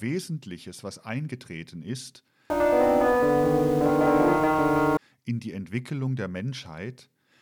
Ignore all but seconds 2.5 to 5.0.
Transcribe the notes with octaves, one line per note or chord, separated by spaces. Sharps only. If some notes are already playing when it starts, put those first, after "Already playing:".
Already playing: D4 D#4 F4
D4
B3
C4
B3
D3
D#3
D3
D#3
D#3
D3
F3
D#3
D#3
D3
D#3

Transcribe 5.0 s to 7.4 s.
in die Entwicklung der Menschheit,